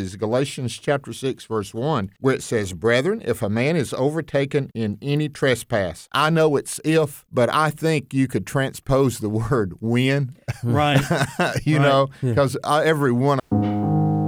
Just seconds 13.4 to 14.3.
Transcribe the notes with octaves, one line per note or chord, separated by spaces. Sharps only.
G#2
D#3